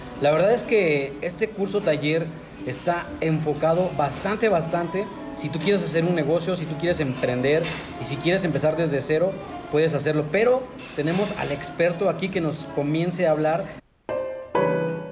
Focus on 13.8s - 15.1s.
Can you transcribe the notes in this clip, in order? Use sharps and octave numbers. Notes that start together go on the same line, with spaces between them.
C5 D5
C#3 E3 G3 A#3 D4 B4 C#5